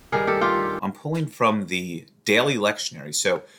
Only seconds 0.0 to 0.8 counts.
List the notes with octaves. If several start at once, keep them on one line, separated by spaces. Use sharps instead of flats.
G2 D#3 G3 G#4 A#4
G4 A4
F4 G4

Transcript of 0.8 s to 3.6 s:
I'm pulling from the daily lectionary. So